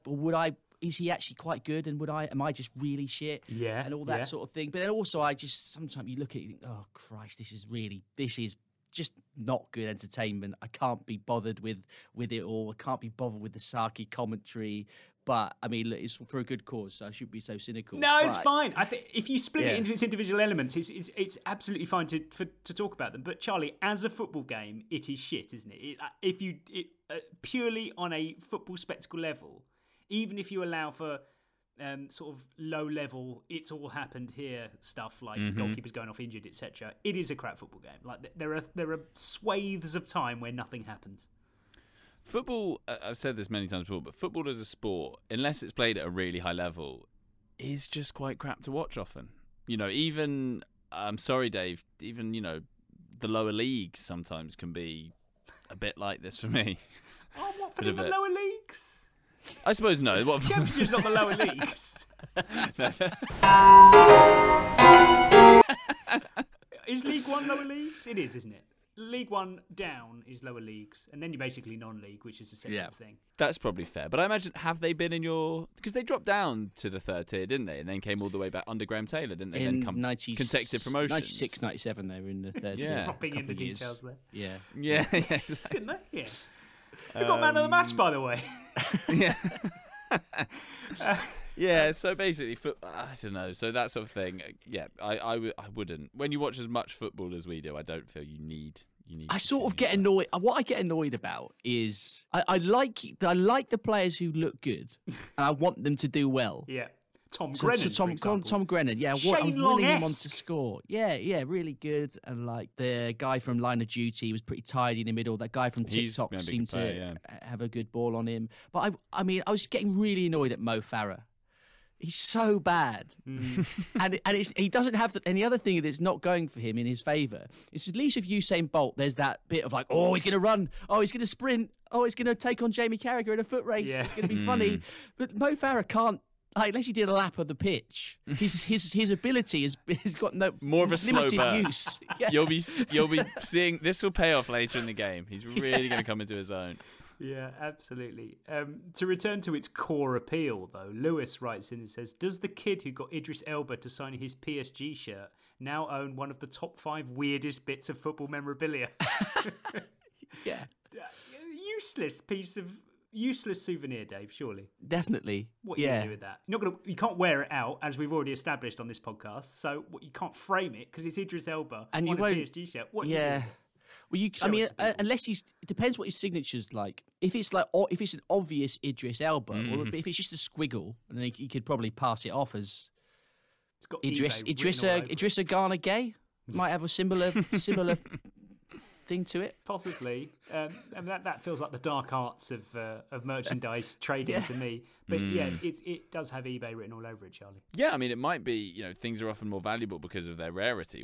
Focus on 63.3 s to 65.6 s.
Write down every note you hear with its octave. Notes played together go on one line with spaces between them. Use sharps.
G3
G#3 D4 F4 G4
F#3 C4 D#4
B3 C4 F4
F#5
F#3 A#3 G4 G#4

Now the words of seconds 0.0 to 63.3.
Would I? Is he actually quite good? And would I? Am I just really shit? Yeah, and all that yeah. sort of thing. But then also, I just sometimes you look at it, and think, oh Christ, this is really, this is just not good entertainment. I can't be bothered with with it all. I can't be bothered with the Saki commentary. But I mean, it's for a good cause, so I shouldn't be so cynical. No, it's fine. I think if you split Yeah. it into its individual elements, it's, it's it's absolutely fine to for, to talk about them. But Charlie, as a football game, it is shit, isn't it? it uh, if you it, uh, purely on a football spectacle level, even if you allow for um, sort of low level, it's all happened here stuff like Mhm. goalkeepers going off injured, etc. It is a crap football game. Like there are there are swathes of time where nothing happens. Football, uh, I've said this many times before, but football as a sport, unless it's played at a really high level, is just quite crap to watch often. You know, even, I'm sorry, Dave, even, you know, the lower leagues sometimes can be a bit like this for me. Oh, what for the lower leagues? I suppose no. What, Championship's not the lower leagues.